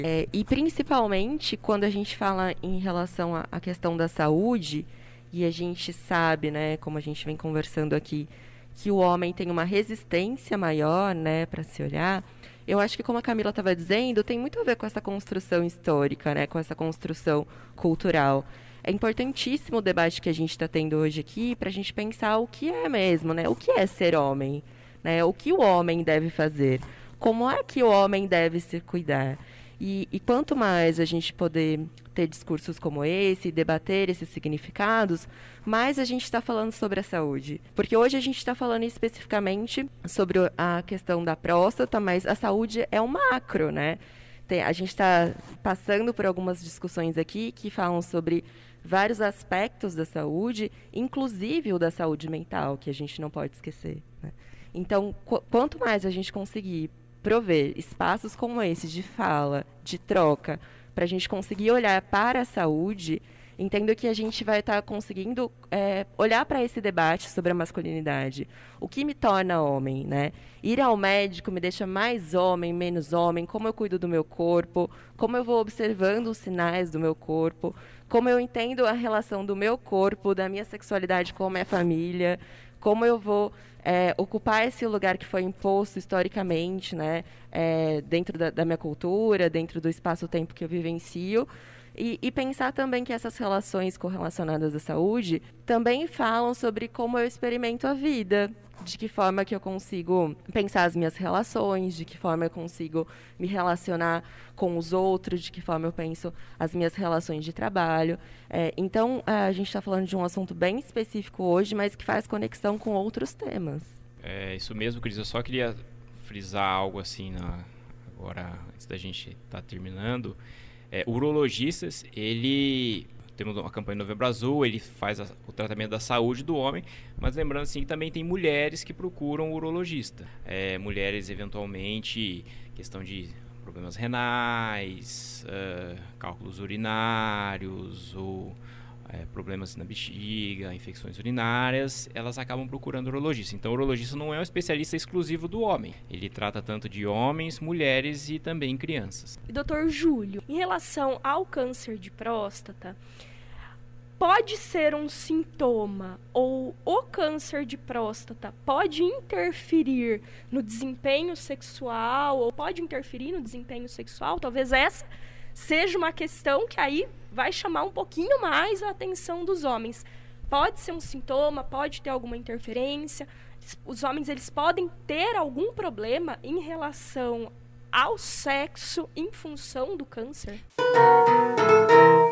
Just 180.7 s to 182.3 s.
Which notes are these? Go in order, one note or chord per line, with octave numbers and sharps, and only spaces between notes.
B4
C#3 F#3 B3 A#4
B2 F#3 B3
A2 F3 G#3 A4
A4
C3 E3 G#3 A#4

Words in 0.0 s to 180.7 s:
É, e principalmente quando a gente fala em relação à questão da saúde, e a gente sabe, né, como a gente vem conversando aqui, que o homem tem uma resistência maior, né, para se olhar. Eu acho que como a Camila estava dizendo, tem muito a ver com essa construção histórica, né, com essa construção cultural. É importantíssimo o debate que a gente está tendo hoje aqui para a gente pensar o que é mesmo, né, o que é ser homem, né, o que o homem deve fazer como é que o homem deve se cuidar. E, e, quanto mais a gente poder ter discursos como esse, debater esses significados, mais a gente está falando sobre a saúde. Porque hoje a gente está falando especificamente sobre a questão da próstata, mas a saúde é um macro, né? Tem, a gente está passando por algumas discussões aqui que falam sobre vários aspectos da saúde, inclusive o da saúde mental, que a gente não pode esquecer. Né? Então, qu quanto mais a gente conseguir prover espaços como esse de fala, de troca, para a gente conseguir olhar para a saúde, entendo que a gente vai estar tá conseguindo é, olhar para esse debate sobre a masculinidade. O que me torna homem, né? Ir ao médico me deixa mais homem, menos homem, como eu cuido do meu corpo, como eu vou observando os sinais do meu corpo, como eu entendo a relação do meu corpo, da minha sexualidade com a minha família, como eu vou é, ocupar esse lugar que foi imposto historicamente, né, é, dentro da, da, minha cultura, dentro do espaço-tempo que eu vivencio, e, e, pensar também que essas relações correlacionadas à saúde também falam sobre como eu experimento a vida, de que forma que eu consigo pensar as minhas relações, de que forma eu consigo me relacionar com os outros, de que forma eu penso as minhas relações de trabalho. É, então, a gente está falando de um assunto bem específico hoje, mas que faz conexão com outros temas. É isso mesmo, Cris. Eu só queria frisar algo assim na, agora, antes da gente estar tá terminando. É, urologistas, ele temos uma campanha Novembro Azul, ele faz a, o tratamento da saúde do homem, mas lembrando assim que também tem mulheres que procuram o urologista. É, mulheres eventualmente questão de problemas renais, uh, cálculos urinários ou é, problemas na bexiga, infecções urinárias, elas acabam procurando urologista. Então, o urologista não é um especialista exclusivo do homem. Ele trata tanto de homens, mulheres e também crianças. Doutor Júlio, em relação ao câncer de próstata, pode ser um sintoma ou o câncer de próstata pode interferir no desempenho sexual ou pode interferir no desempenho sexual? Talvez essa seja uma questão que aí vai chamar um pouquinho mais a atenção dos homens. Pode ser um sintoma, pode ter alguma interferência. Os homens eles podem ter algum problema em relação ao sexo em função do câncer?